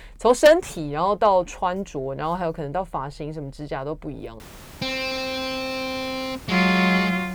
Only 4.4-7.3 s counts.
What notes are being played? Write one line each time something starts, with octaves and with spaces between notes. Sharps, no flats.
C4
F#3 G#3 F4